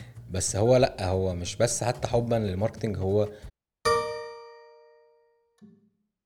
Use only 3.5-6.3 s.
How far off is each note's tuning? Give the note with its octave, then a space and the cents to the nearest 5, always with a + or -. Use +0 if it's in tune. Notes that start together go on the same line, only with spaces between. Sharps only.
A#4 +0 D#5 -40 D6 +0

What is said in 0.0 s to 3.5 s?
بس هو لأ هو مش بس حتى حبا لل marketing هو